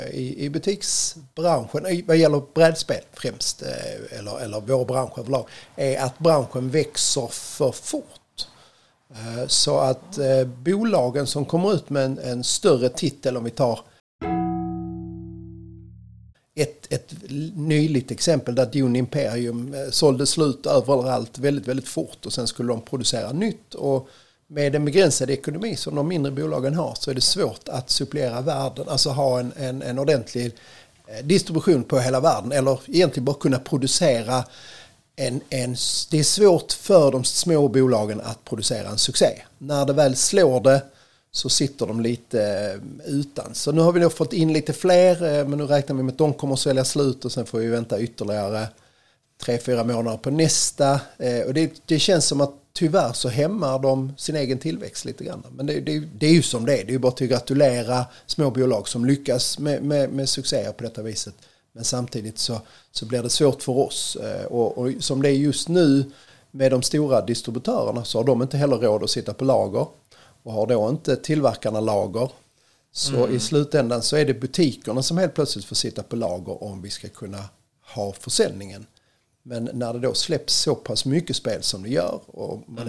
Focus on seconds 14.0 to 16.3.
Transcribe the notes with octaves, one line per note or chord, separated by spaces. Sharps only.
D1 F3 E4 G#4 F#5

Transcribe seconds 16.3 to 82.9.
ett, ett nyligt exempel där Dune Imperium sålde slut överallt väldigt, väldigt fort och sen skulle de producera nytt. Och med en begränsad ekonomi som de mindre bolagen har så är det svårt att supplera världen, alltså ha en, en, en ordentlig eh, distribution på hela världen eller egentligen bara kunna producera en, en, det är svårt för de små bolagen att producera en succé. När det väl slår det så sitter de lite eh, utan. Så nu har vi då fått in lite fler, eh, men nu räknar vi med att de kommer att sälja slut och sen får vi vänta ytterligare tre, fyra månader på nästa. Och det, det känns som att tyvärr så hämmar de sin egen tillväxt lite grann. Men det, det, det är ju som det är. Det är ju bara att gratulera små bolag som lyckas med, med, med succéer på detta viset. Men samtidigt så, så blir det svårt för oss. Och, och som det är just nu med de stora distributörerna så har de inte heller råd att sitta på lager. Och har då inte tillverkarna lager så mm. i slutändan så är det butikerna som helt plötsligt får sitta på lager om vi ska kunna ha försäljningen. Men när det då släpps så pass mycket spel som det gör och man mm.